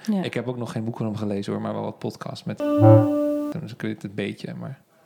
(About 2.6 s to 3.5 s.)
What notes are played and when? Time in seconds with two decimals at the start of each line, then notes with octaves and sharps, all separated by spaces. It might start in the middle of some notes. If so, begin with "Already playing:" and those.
Already playing: D4
2.80 A2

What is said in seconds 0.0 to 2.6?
Ja. Ik heb ook nog geen boek van hem gelezen hoor, maar wel wat podcasts met